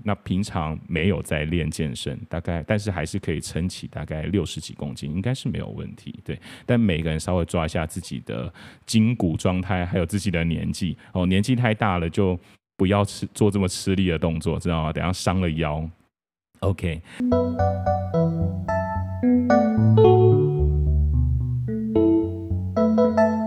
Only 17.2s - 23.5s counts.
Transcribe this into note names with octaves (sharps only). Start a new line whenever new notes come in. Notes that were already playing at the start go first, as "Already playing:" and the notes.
Already playing: B3
F#2 B4 E5
F#2 D5 F#5
F#2 D5 F#5
E3 B4 E5
F#2
F#2 E5 A5
F#2
B3
A3 D5 F#5
A2
A4
A2 F#4
D3
D2
D2
B2
B2
A3
F#2 E4 A4
F#2
F#2
A3 B4 E5
B4 E5
A3
E5 A5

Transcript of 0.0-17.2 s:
那平常没有在练健身，大概但是还是可以撑起大概六十几公斤，应该是没有问题。对，但每个人稍微抓一下自己的筋骨状态，还有自己的年纪哦，年纪太大了就不要吃做这么吃力的动作，知道吗？等下伤了腰。OK，